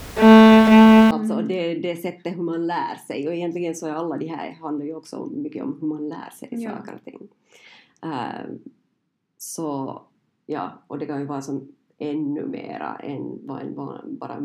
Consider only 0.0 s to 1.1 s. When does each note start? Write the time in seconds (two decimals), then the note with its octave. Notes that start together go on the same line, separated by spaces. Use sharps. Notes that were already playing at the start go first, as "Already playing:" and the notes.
0.19 A3
0.69 A3